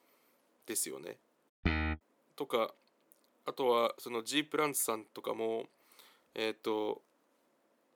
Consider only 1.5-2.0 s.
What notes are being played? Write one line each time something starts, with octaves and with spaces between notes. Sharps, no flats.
D#2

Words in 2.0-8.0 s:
とか あとはその G プランツさんとかも えっ、ー、と